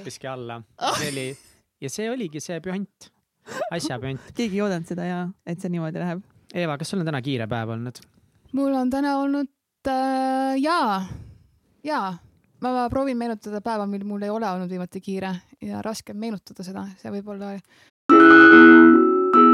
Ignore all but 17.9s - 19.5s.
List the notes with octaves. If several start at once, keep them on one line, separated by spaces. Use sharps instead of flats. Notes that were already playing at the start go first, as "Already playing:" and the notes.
C#4 E4 G#4 E6
F#6
D#6
F#6
B3 E4 G#4 E6
C#4 F#4
B3 E4 G#4 E6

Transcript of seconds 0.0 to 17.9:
hoopiski alla. see oli, ja see oligi see püant, asja püant. keegi ei oodanud seda ja, et see niimoodi läheb. Eeva, kas sul on täna kiire päev olnud? mul on täna olnud äh, jaa, jaa ma proovin meenutada päeva, mil mul ei ole olnud viimati kiire ja raske on meenutada seda, see võib-olla